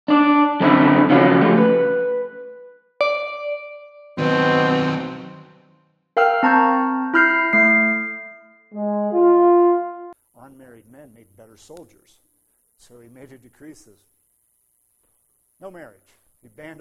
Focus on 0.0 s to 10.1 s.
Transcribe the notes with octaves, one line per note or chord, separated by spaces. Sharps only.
D4 D5
F#2 D3 C4 D#4 E4
C#3 F3 C#4 F#4 F5
F3 A3 G4
B4
D5
B2 D#3 F#3 C4
A#4 F5 G5 E6 F6
C4 A5 A#5 C#6 G6
E4 B5 F6 G6 C7
A3 C7
G#3
F4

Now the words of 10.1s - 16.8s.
unmarried men made better soldiers. So he made a decree says, no marriage. He banned